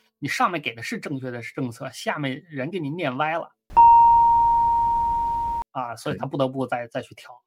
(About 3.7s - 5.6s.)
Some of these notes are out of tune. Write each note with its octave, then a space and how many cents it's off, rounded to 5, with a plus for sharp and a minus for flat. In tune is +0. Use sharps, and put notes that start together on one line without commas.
A#5 +0